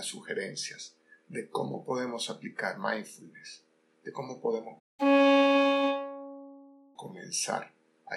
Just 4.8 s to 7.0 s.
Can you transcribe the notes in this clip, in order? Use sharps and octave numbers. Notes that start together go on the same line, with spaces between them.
C#4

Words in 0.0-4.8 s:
sugerencias de cómo podemos aplicar mindfulness, de cómo podemos